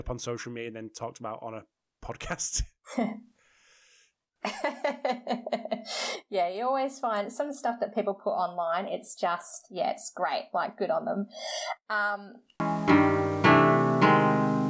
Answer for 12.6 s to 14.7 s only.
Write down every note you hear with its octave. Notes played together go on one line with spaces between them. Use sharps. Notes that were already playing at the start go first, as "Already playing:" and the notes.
Already playing: E3 G#3 C#4
G2 D#3 G3
C3 E3 A3 D4
D#3 G#3 C4